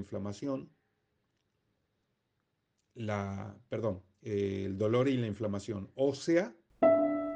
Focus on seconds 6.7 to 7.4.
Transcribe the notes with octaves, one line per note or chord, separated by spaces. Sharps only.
D4 E5